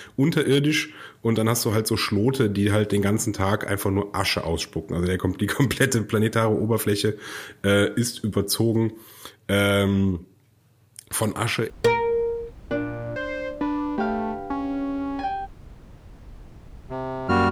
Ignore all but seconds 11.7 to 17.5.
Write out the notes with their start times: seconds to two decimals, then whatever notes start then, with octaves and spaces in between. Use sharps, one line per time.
11.84 A#4
12.71 A#2 D4
13.16 C5
13.61 D4 B4
13.98 A3 G4 F5
14.50 C#4
15.19 G5 G#5
16.90 C3
17.29 F#2 G3 A#3 F#4 F6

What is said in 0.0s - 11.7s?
unterirdisch. Und dann hast du halt so Schlote, die halt den ganzen Tag einfach nur Asche ausspucken. Also der kommt die komplette planetare Oberfläche äh, ist überzogen. Ähm, von Asche.